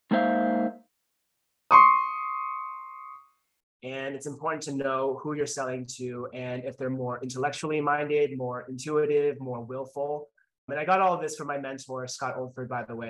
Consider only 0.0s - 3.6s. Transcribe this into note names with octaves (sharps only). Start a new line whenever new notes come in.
G#3 A#3 D#4 C5 E5 F5
C6 C#6 D#6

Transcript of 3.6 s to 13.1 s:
And it's important to know who you're selling to and if they're more intellectually minded, more intuitive, more willful. And I got all of this from my mentor, Scott Oldford, by the way.